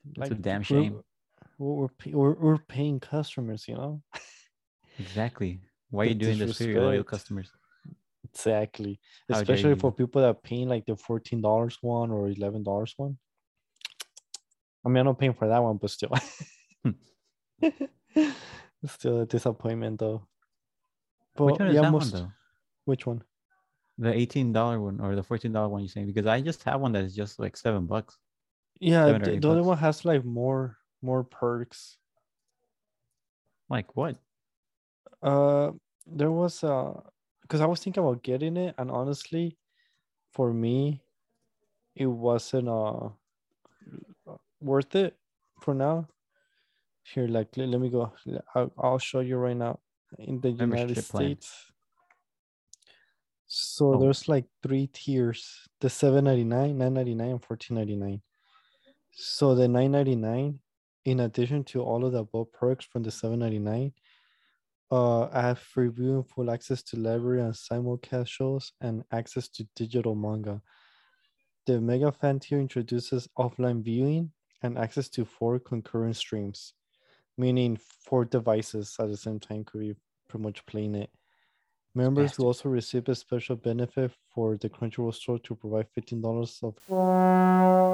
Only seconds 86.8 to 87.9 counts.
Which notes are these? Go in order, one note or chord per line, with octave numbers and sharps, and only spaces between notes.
F#3